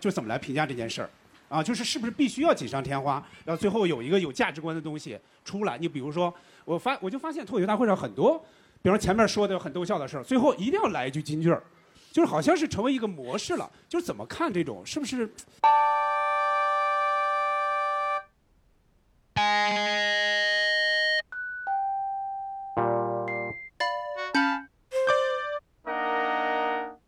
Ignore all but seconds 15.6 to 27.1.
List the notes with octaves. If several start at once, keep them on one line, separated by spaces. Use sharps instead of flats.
D5 G5 A5
D#5 G#5
F#6
G5
A#2 G3
C7
D5 F5 B5 A6
F#4
C#4 F5 A5 B5 G6 C#7 F#7
C5
D5 D6 G6
A#3 D4 D#4 A#4 D#5 F#5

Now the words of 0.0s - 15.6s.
就怎么来评价这件事儿？啊，就是是不是必须要锦上添花，然后最后有一个有价值观的东西出来？你比如说，我发我就发现脱口秀大会上很多，比如前面说的很逗笑的事儿，最后一定要来一句金句儿，就是好像是成为一个模式了。就是怎么看这种，是不是？